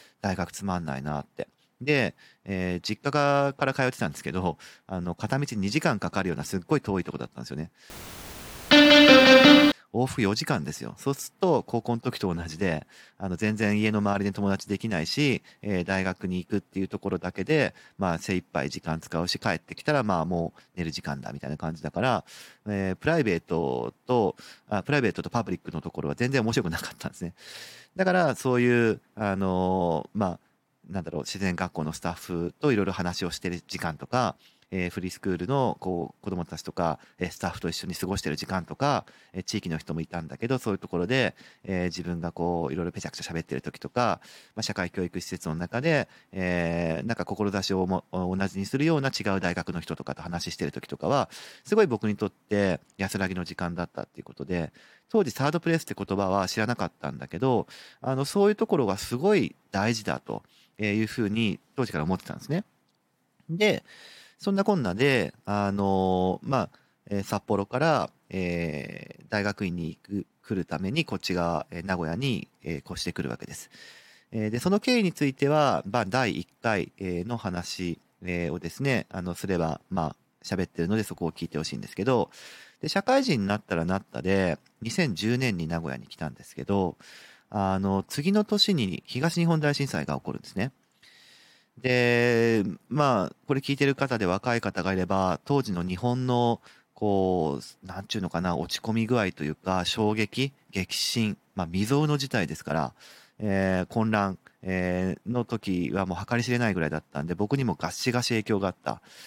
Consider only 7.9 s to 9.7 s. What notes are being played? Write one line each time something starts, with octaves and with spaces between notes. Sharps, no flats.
D4
D4
C4
C4
D4